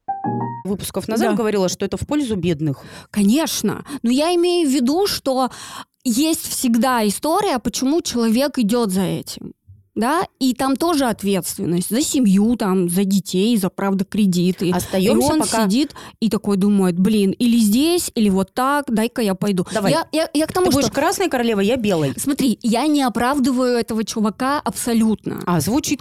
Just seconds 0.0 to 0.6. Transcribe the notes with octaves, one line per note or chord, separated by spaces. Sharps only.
G5
B2 G3 A#3 D#4 G#5
A#5